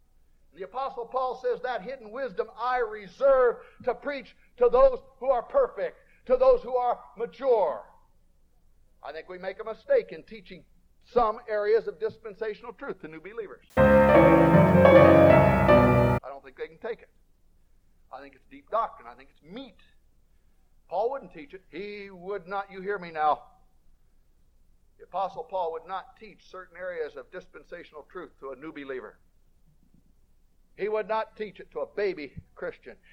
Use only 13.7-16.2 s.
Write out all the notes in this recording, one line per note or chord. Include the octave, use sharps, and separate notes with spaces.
C#2 C5
D5
C#3 E3 C#5
F#2 D5
C5
C#5
C#3 E3 D5
D#5
C2 E5
B2 D5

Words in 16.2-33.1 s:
I don't think they can take it. I think it's deep doctrine. I think it's meat. Paul wouldn't teach it. He would not, you hear me now, the Apostle Paul would not teach certain areas of dispensational truth to a new believer. He would not teach it to a baby Christian.